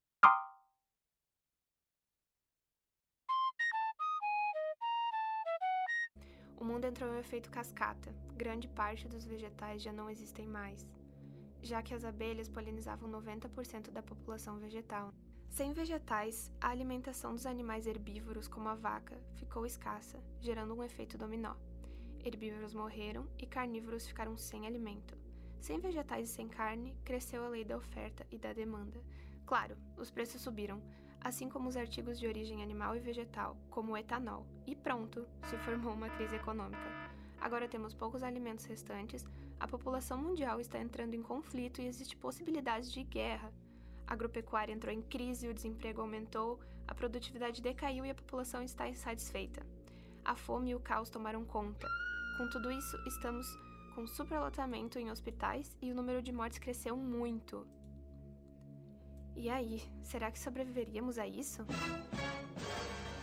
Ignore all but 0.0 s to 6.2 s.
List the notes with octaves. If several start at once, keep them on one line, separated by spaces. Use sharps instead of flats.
G5 A#5 C6 D6 D#6 F6
C6
A#6
A5
D#6
G#5
D#5
A#5
A5
E5
F#5
A#6